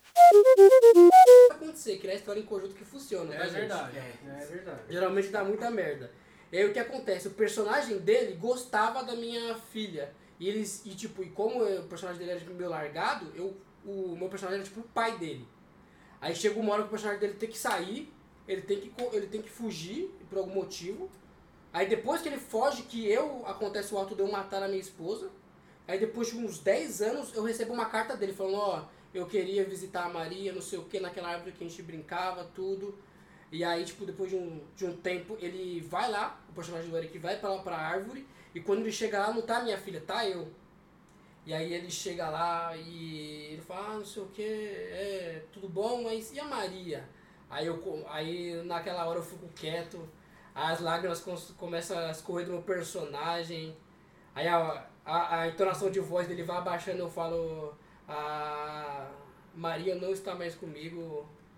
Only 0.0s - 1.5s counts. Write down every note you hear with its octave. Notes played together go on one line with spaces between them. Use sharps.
F5
G#4
C5
G4
C5
A#4
F4
F#5
B4